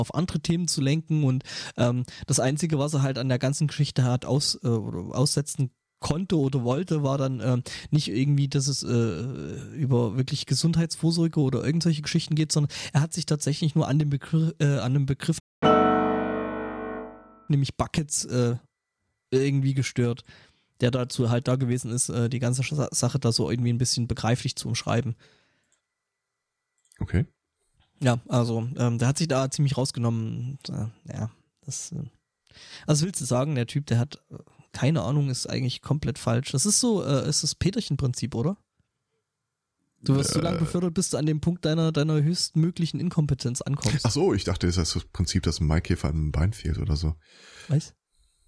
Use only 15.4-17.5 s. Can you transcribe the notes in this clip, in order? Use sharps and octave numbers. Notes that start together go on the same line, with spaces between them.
G1 A3 D#4 F#5 E6 F#7